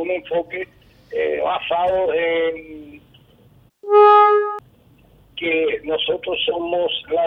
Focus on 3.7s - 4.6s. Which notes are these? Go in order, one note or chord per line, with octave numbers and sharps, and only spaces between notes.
G#4